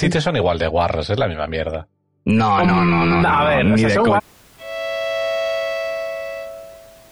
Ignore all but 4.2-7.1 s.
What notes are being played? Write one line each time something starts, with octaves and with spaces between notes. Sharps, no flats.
C#5 E5